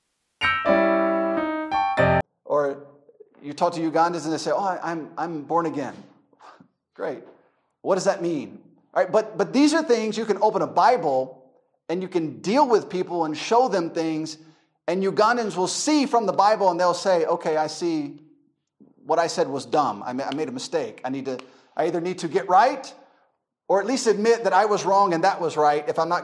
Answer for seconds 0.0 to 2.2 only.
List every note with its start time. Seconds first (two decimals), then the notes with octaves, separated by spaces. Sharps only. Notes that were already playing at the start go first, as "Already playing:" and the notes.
0.41 E6 G6 A#6 C#7 D7 F7
0.65 G3 C#4 E4 D5 E5
1.37 D#4
1.72 G5 A5 C#6
1.97 F2 C3 D5 D#5 A6